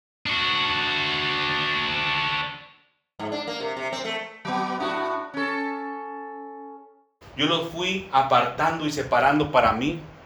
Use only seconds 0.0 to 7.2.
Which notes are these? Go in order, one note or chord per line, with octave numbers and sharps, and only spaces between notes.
D4 F#4
G#2
D4
A#3
C3
C3
C4
A3
F#3 B3
A2 D4 F#4
C#4 A4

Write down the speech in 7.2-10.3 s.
yo los fui apartando y separando para mí.